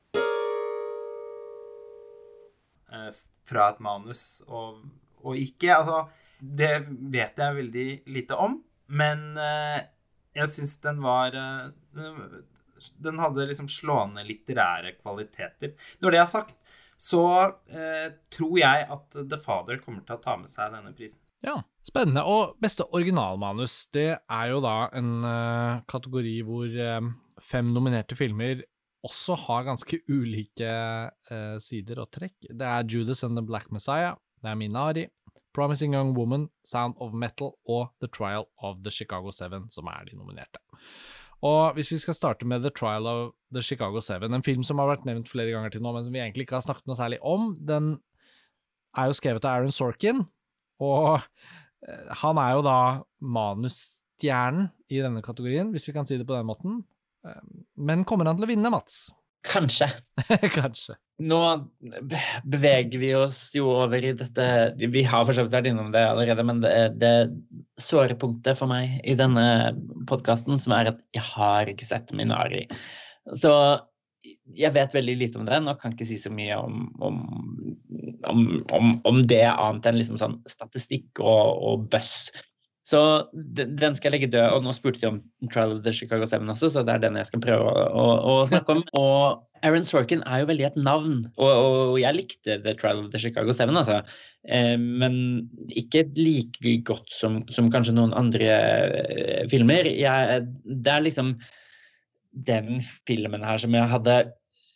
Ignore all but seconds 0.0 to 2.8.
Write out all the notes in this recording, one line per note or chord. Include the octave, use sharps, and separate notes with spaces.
G#4 A#4 C#5 D5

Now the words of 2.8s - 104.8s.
eh, fra et manus og, og, ikke. Altså, det vet jeg veldig lite om, men eh, jeg syns den var eh, Den hadde liksom slående litterære kvaliteter. Når det er sagt, så eh, tror jeg at The Father kommer til å ta med seg denne prisen. Ja, spennende. Og beste originalmanus, det er jo da en uh, kategori hvor um, fem nominerte filmer også har ganske ulike uh, sider og trekk. Det er Judas and the Black Messiah, det er Minari, Promising Young Woman, Sound of Metal og The Trial of the Chicago Seven, som er de nominerte. Og hvis vi skal starte med The Trial of the Chicago Seven, en film som har vært nevnt flere ganger til nå, men som vi egentlig ikke har snakket noe særlig om, den er jo skrevet av Aaron Sorkin, og eh, han er jo da manusstjernen i denne kategorien, hvis vi kan si det på den måten. Eh, men kommer han til å vinne, Mats? Kanskje. Kanskje. Nå beveger vi oss jo over i dette Vi har for så vidt vært innom det allerede, men det, det såre punktet for meg i denne podkasten, som er at jeg har ikke sett Minari. Så jeg vet veldig lite om den og kan ikke si så mye om, om, om, om det annet enn liksom sånn statistikk og, og buzz. Så den skal jeg legge død. Og nå spurte de om Trial of the Chicago 7 også, så det er den jeg skal prøve å, å, å snakke om. Og Aaron Sorkin er jo veldig et navn, og, og, jeg likte The Trial of the Chicago 7, altså. Eh, men ikke like godt som, som kanskje noen andre eh, filmer. Jeg, det er liksom den filmen her som jeg hadde